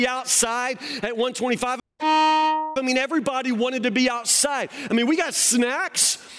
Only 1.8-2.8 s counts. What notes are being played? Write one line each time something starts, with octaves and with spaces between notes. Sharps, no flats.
D#4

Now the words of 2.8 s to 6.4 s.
I mean, everybody wanted to be outside. I mean, we got snacks.